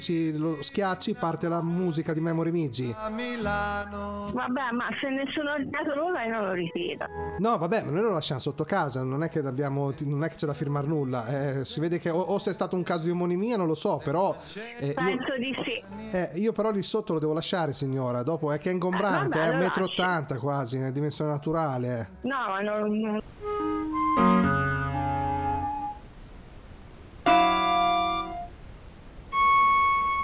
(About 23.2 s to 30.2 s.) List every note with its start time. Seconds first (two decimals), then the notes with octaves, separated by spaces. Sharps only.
23.42 G#4
23.60 D#4
23.92 C6
24.17 F#3 A#3 C#4 D#6
24.44 F2 C#3 D#6 F#6
24.93 D4 G#5
27.26 F#3 E4 F5 D6
29.34 C#6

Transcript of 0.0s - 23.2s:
ci lo schiacci, parte la musica di Memory Migi. Vabbè, ma se nessuno ha ordinato nulla io non lo ripido. No, vabbè, ma noi lo lasciamo sotto casa, non è che, abbiamo, non è che c'è da firmare nulla. eh, si vede che o, o se è stato un caso di omonimia, non lo so, però. eh, io, Penso di sì. eh, io però lì sotto lo devo lasciare, signora. Dopo è che è ingombrante, Eh, è lo lasci. ottanta quasi, è dimensione naturale. No, ma non, non